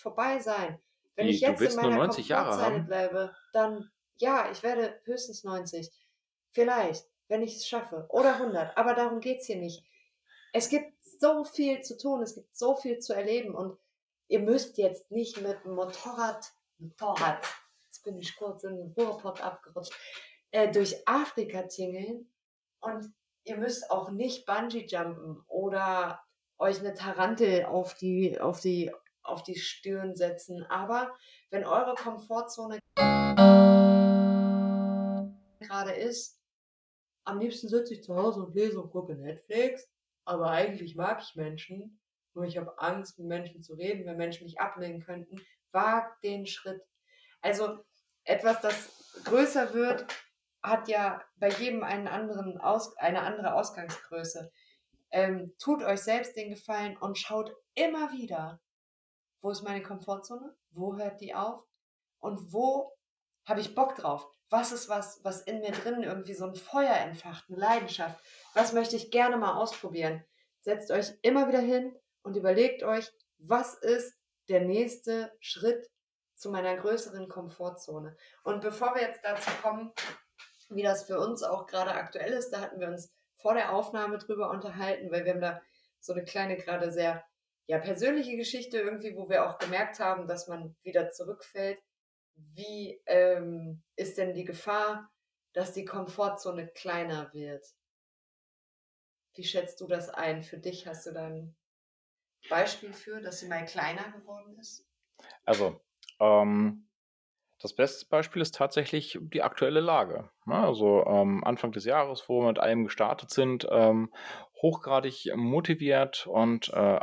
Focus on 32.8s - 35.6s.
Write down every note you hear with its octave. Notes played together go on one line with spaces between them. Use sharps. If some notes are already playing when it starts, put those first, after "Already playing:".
C#2 G#4 C#5
G3 A#3 G4